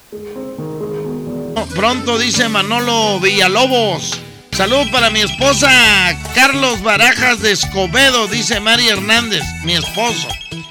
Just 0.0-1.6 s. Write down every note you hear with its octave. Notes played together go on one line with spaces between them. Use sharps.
G#3
C4
D#3
G#3
B2
E2